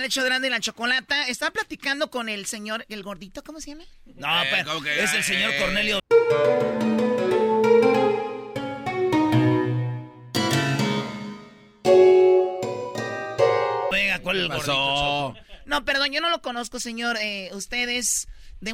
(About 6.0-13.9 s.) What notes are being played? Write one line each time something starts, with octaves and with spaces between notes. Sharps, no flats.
A#4
D3
B3
D2
D#4
B3
F#3
A3
A#4
C4
G#4
C#4
F#4
D#4
B2
G#2 E4
C#3 A3
D#2 G#3 D#4
F#4 G#4 C#5 E5
B4
G4 D#5
G4 G#4 A#4 C5 C#5 F#5